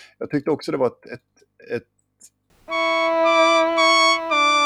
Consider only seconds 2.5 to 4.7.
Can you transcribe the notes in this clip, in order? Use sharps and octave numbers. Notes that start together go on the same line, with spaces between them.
E4 C#6
D6
C#6
D4 D6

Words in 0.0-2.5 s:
jag tyckte också det var ett, ett, ett